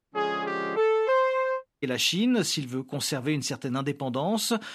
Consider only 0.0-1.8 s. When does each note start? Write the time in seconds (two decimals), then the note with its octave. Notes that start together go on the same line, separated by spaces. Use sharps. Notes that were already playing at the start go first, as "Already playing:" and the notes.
0.14 D3 F3 G#3 C#4 G#4
0.45 G4
0.76 A4
1.07 C5